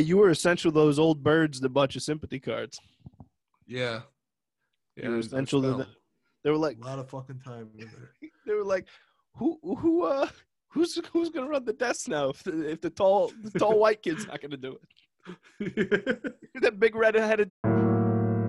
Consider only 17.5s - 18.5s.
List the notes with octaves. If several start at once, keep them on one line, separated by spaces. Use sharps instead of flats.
A2 F#3 A#3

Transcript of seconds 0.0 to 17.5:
you were essential. to Those old birds that bought you sympathy cards. yeah. You were essential to spent the- They were like, A lot of fucking time in there. they were like, who, who, uh, who's who's gonna run the desk now if the, if the tall the tall white kid's not gonna do it? that big red-headed